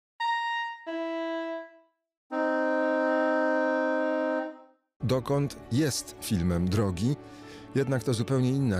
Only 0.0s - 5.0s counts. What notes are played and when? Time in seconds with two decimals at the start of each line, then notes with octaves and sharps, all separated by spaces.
0.20 A#5
0.87 E4
2.31 C4 D#4